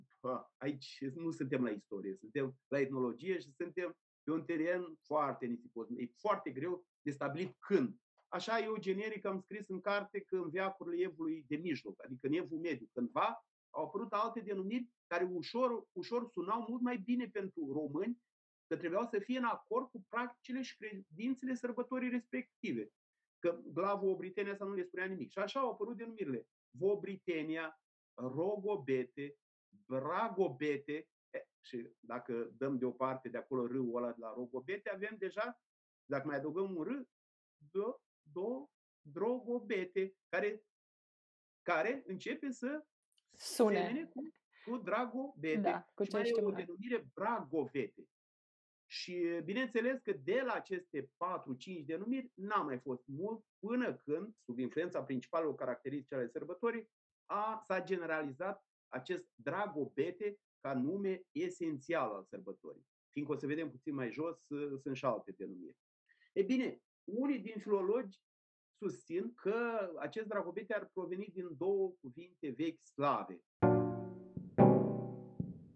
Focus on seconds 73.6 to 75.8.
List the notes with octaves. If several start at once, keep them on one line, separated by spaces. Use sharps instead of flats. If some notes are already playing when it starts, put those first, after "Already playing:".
A#2 F#3 D4 F4
B2 D#3 G3 A3 C4 C#4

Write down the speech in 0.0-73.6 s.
aici nu suntem la istorie, suntem la etnologie și suntem pe un teren foarte nisipos. E foarte greu de stabilit când. Așa eu generic am scris în carte că în veacurile evului de mijloc, adică în evul mediu, cândva au apărut alte denumiri care ușor, ușor sunau mult mai bine pentru români, că trebuiau să fie în acord cu practicile și credințele sărbătorii respective. Că Glavo Obritenia să nu le spunea nimic. Și așa au apărut denumirile. Vobritenia, Rogobete, Bragobete, e, și dacă dăm deoparte de acolo râul ăla de la Rogobete, avem deja, dacă mai adăugăm un râ, do, do, Drogobete, care, care începe să Sune. cu, cu Dragobete. Da, cu și ce mai e știm o noi. denumire Bragovete. Și bineînțeles că de la aceste 4-5 denumiri n-a mai fost mult până când, sub influența principalelor caracteristici ale sărbătorii, a, s-a generalizat acest Dragobete ca nume esențial al sărbătorii. Fiindcă o să vedem puțin mai jos, sunt și alte denumiri. E bine, unii din filologi susțin că acest dragobete ar proveni din două cuvinte vechi slave,